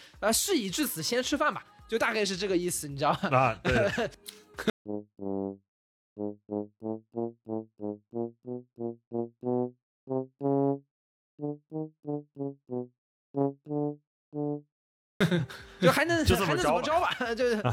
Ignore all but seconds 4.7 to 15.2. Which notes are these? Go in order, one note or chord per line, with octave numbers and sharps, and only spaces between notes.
G#2
G2
G#2
G#2
A2
A#2
A2
G#2
A#2
B2
A#2
A#2
B2
C3
C#3
D3
D#3
D3
C#3
B2
C#3
D3
D3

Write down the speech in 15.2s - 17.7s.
就还能就这么还能怎么着吧？就